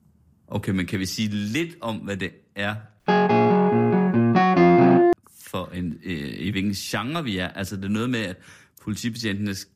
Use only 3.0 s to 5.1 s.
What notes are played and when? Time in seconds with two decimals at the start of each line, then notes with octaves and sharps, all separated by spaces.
3.08 F#3 G#4
3.29 A#2 G#4
3.50 F#3
3.72 A#2
3.92 F#3
4.14 A#2
4.35 F#3 F#4
4.56 F2 F4
4.78 C3 F#3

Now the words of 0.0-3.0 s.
Okay, men kan vi sige lidt om, hvad det er